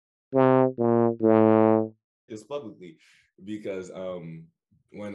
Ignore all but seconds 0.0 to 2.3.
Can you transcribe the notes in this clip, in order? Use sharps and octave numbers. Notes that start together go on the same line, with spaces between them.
C3
A#2
A2